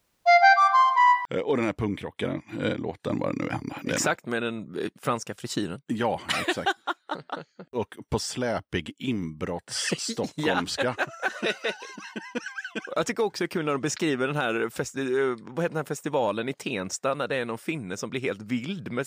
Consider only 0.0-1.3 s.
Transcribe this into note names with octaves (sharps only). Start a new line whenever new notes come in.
F5
G5
D6
C6
B5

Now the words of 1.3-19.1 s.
Eh, Och den här punkrockaren, eh, låten, vad det nu är. Den- Exakt med den eh, franska frisyren. Ja, exakt. och på släpig inbrottsstockholmska. Jag tycker också det är kul när de beskriver den här, festi- eh, vad heter den här festivalen i Tensta när det är någon finne som blir helt vild med